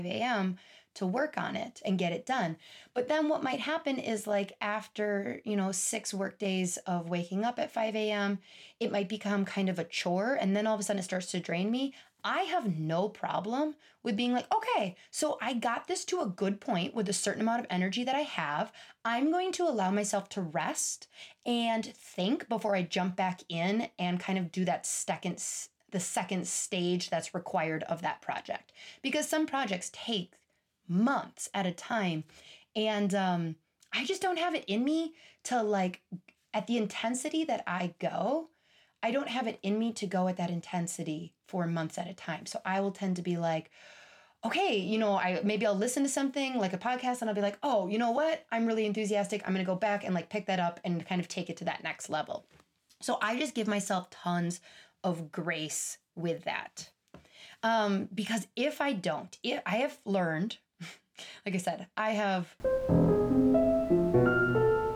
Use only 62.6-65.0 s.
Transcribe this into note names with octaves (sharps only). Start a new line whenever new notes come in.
C5
E1
G#4
C4
E5
F3
B2
F6
A4